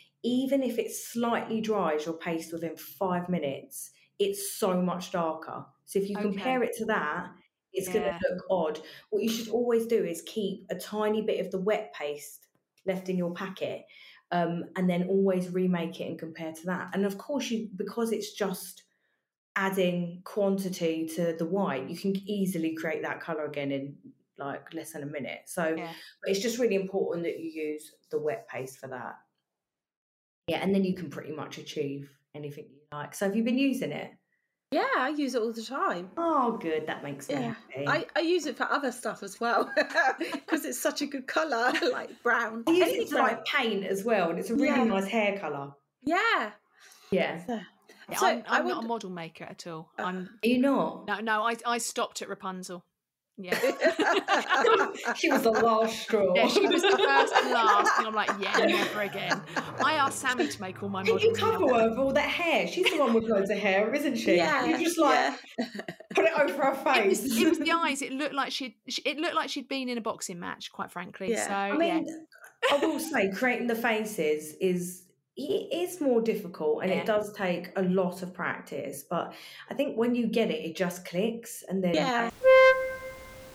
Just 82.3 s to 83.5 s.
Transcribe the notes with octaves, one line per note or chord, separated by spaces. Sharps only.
C5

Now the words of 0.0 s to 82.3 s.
even if it slightly dries your paste within five minutes, it's so much darker. So if you Okay. compare it to that, it's going to look odd. What you should always do is keep a tiny bit of the wet paste left in your packet, um, and then always remake it and compare to that. And of course, you because it's just adding quantity to the white, you can easily create that color again in like less than a minute. So Yeah. but it's just really important that you use the wet paste for that. Yeah, and then you can pretty much achieve anything you like. So have you been using it? Yeah, I use it all the time. Oh, good. That makes me Yeah. I, I use it for other stuff as well because it's such a good colour, like brown. I use it to like paint as well, and it's a really Yeah. nice hair color. Yeah. Yeah, So, Yeah, So, I'm, I I'm not a model maker at all. Uh, I'm are you not? no, no. I I stopped at Rapunzel. Yeah. she was the last straw. Yeah, she was the first and last, and I'm like, yeah, never again. I asked Sammie to make all my Can you models. cover now. her with all that hair? She's the one with loads of hair, isn't she? Yeah, You just like put it over her It face. was, it was the eyes. It looked like she'd. It looked like she'd been in a boxing match, quite frankly. Yeah. So I mean, yeah, I will say creating the faces is it is more difficult and Yeah. it does take a lot of practice. But I think when you get it, it just clicks and then Yeah.